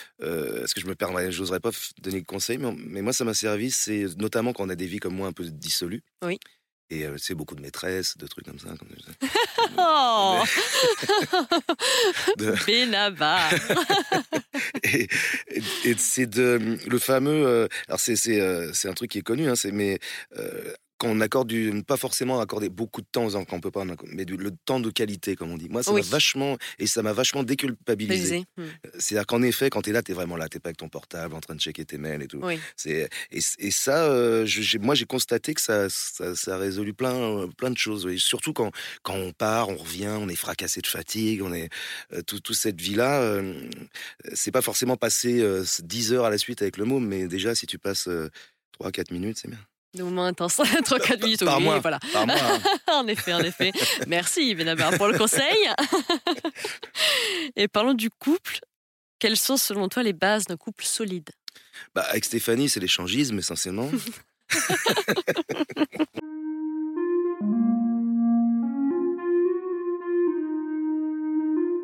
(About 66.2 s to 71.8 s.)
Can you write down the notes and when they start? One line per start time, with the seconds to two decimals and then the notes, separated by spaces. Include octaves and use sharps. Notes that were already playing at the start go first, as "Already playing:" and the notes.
Already playing: D#4
66.96 F4
67.24 F4
67.41 G#3
67.52 A#3
68.63 C#4
68.91 F4
69.18 F4
69.45 F#4
69.73 F4
70.00 F4
70.27 D#4
71.39 D#4
71.56 F4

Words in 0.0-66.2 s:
euh, parce que je me permets, j'oserais pas donner le conseil, mais, mais moi, ça m'a servi. C'est notamment quand on a des vies comme moi un peu dissolues. Oui. Et euh, c'est beaucoup de maîtresses, de trucs comme ça. comme- Oh de- Benabar et, et- et c'est de le fameux. euh, alors c'est c'est euh, c'est un truc qui est connu, hein, c'est mais euh, on accorde du, pas forcément accorder beaucoup de temps aux enfants, on peut pas, mais du, le temps de qualité, comme on dit. Moi, ça Oui. m'a vachement et ça m'a vachement déculpabilisé. Balisé. Hmm. C'est-à-dire qu'en effet, quand t'es là, t'es vraiment là, t'es pas avec ton portable, en train de checker tes mails et tout. Oui. C'est et, et ça, euh, je- moi, j'ai constaté que ça, ça, ça a résolu plein, euh, plein de choses. oui. Surtout quand, quand on part, on revient, on est fracassé de fatigue, on est euh, tout, toute cette vie-là. euh, c'est pas forcément passer euh, 10 heures à la suite avec le môme, mais déjà, si tu passes euh, 3-4 minutes, c'est bien. Des moments intenses. 3-4 minutes. Par oui, mois. voilà. Par mois. hein. en effet, en effet. Merci Benabar pour le conseil. Et parlons du couple. Quelles sont selon toi les bases d'un couple solide? Bah, avec Stéphanie, c'est l'échangisme essentiellement.